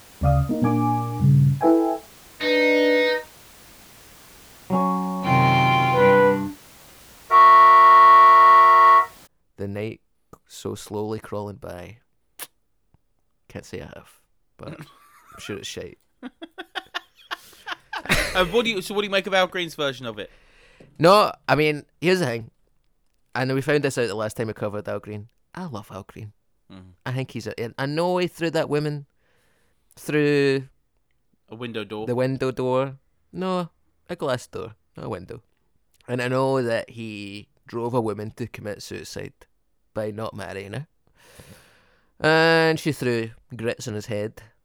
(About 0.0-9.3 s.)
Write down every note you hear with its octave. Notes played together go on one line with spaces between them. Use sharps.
D2 C#3 D5 F5 D#6
A#3 D#4
A#2 A#3 D4 G#5 D6
G2 A#2 C#3
E4 A4 B4 E5 G5 G#5
D4 D#4 B4
F#3 C#4
F#2 C3 D#3 F4 G5
G2 D4 B4
F#4 A#4 E5